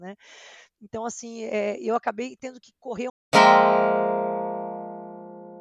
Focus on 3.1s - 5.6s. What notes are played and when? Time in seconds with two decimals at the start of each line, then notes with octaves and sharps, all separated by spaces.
3.33 F3 G#3 A#3 A#4 E5 G5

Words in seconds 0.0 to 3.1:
né? Então, assim, é, eu acabei tendo que correr